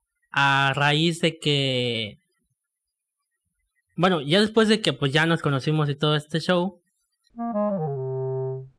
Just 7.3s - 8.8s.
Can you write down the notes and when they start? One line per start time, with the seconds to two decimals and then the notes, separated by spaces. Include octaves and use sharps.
7.37 A#3
7.53 G#3
7.70 G3
7.79 D#3
7.87 C#3
7.96 C3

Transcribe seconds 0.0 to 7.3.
a raíz de que bueno, ya después de que pues ya nos conocimos y todo este show,